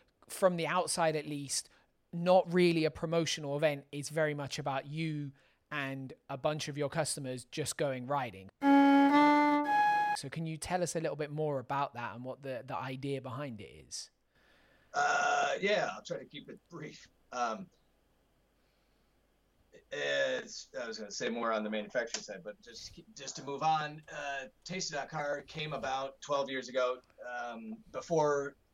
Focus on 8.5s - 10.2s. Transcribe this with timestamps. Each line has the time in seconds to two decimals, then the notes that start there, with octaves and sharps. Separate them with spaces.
8.63 C#4
9.12 D4
9.67 G#5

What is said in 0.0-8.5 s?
from the outside at least not really a promotional event. It's very much about you and a bunch of your customers just going riding.